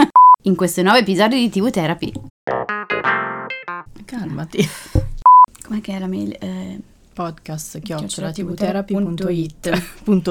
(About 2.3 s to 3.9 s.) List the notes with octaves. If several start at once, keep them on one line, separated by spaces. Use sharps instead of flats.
C2 A#2
G#3
A1 G#3 G#4
C3 F3 G3 A3 A#3 C4
C5
F3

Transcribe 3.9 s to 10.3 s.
Calmati. Com'è che è la mail? Eh, Podcast Chiocciola.